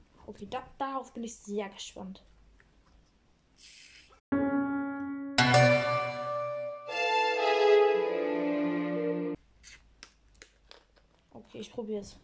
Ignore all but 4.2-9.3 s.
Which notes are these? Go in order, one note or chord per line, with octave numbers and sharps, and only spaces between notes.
C#4
B2
D5
E4 A4 B4 F5 A5
G#4 E5
F3 D4
A#4